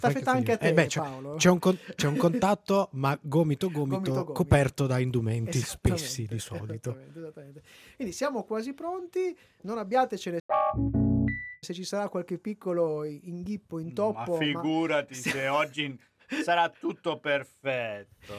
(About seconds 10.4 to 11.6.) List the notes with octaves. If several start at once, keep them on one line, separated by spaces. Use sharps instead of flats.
D5 D#5 G5 G#5 C#6 D6
C2 A2 C#4
A#1 F#2 B2 A3 C#4
B6